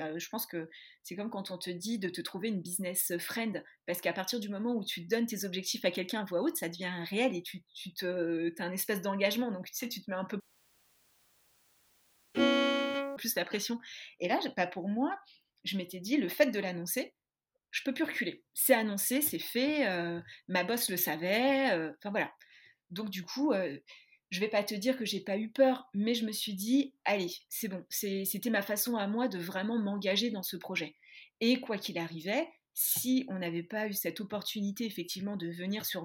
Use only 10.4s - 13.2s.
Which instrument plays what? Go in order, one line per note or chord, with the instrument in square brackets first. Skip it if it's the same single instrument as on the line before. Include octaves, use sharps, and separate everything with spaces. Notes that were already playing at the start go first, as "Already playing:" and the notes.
[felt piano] B3 E4 [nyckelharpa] C#4